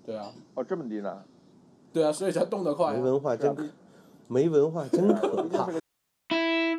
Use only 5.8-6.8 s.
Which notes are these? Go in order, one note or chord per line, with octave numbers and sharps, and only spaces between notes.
E4